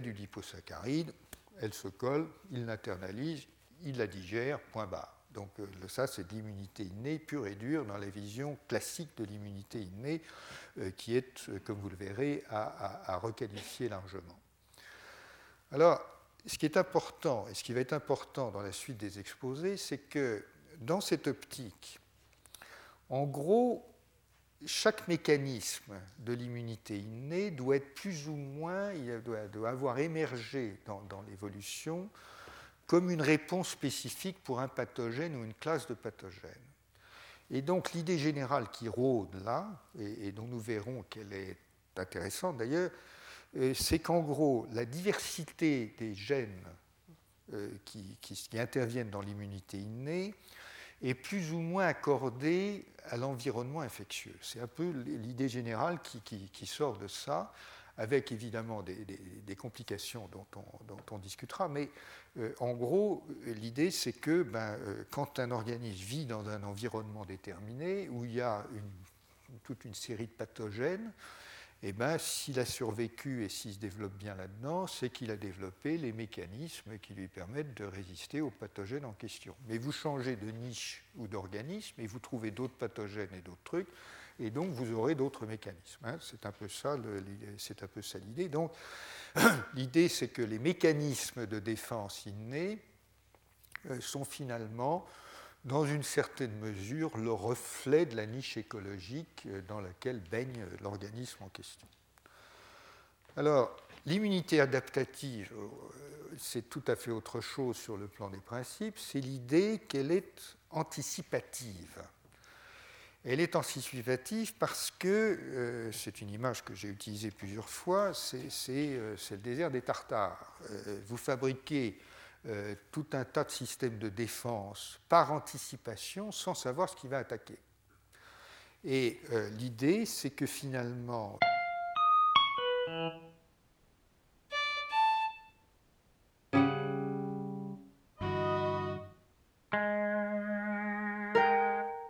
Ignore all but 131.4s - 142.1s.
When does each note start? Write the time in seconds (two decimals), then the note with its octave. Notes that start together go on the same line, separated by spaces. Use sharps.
131.42 F5
131.96 D#6
132.36 C#6
132.58 B4
132.87 E3
134.52 D5
134.91 A5
136.53 C#3 G3 F#5
138.21 G2 D3 E3 F#4 D#5 B5
139.73 G#3
141.35 A#4 G5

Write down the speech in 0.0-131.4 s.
a du liposaccharide, elle se colle, il l'internalise, il la digère, point barre. Donc euh, ça, c'est l'immunité innée pure et dure dans la vision classique de l'immunité innée, euh, qui est, euh, comme vous le verrez, à, requalifier largement. Alors, ce qui est important, et ce qui va être important dans la suite des exposés, c'est que dans cette optique, en gros, chaque mécanisme de l'immunité innée doit être plus ou moins, il doit, avoir émergé dans l'évolution comme une réponse spécifique pour un pathogène ou une classe de pathogènes. Et donc l'idée générale qui rôde là, et, dont nous verrons qu'elle est intéressante d'ailleurs, euh, c'est qu'en gros, la diversité des gènes euh, qui, interviennent dans l'immunité innée est plus ou moins accordée à l'environnement infectieux. C'est un peu l'idée générale qui, sort de ça, avec évidemment des, complications dont on, discutera, mais euh, en gros, l'idée c'est que ben, euh, quand un organisme vit dans un environnement déterminé, où il y a toute une série de pathogènes, eh ben, s'il a survécu et s'il se développe bien là-dedans, c'est qu'il a développé les mécanismes qui lui permettent de résister aux pathogènes en question. Mais vous changez de niche ou d'organisme et vous trouvez d'autres pathogènes et d'autres trucs, et donc vous aurez d'autres mécanismes. Hein. C'est un peu ça, l'idée. Donc l'idée, c'est que les mécanismes de défense innés euh, sont finalement, dans une certaine mesure, le reflet de la niche écologique euh, dans laquelle baigne l'organisme en question. Alors, l'immunité adaptative, euh, c'est tout à fait autre chose sur le plan des principes, c'est l'idée qu'elle est anticipative. Elle est anticipative parce que, euh, c'est une image que j'ai utilisée plusieurs fois, c'est euh, le désert des Tartares. Euh, vous fabriquez tout un tas de systèmes de défense par anticipation sans savoir ce qui va attaquer. Et l'idée, c'est que finalement,